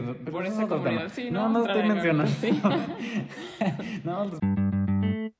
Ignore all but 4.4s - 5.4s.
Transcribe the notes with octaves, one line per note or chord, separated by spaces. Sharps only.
G2
G2
G2
G2
A3